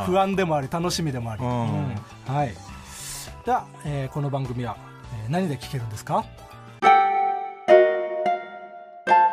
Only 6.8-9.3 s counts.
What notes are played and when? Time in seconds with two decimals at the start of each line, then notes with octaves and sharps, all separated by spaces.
6.82 G4 A4 F#5 G5
7.68 F#4 A#4 D#5 F5
8.26 F5
9.07 C5 F5 A5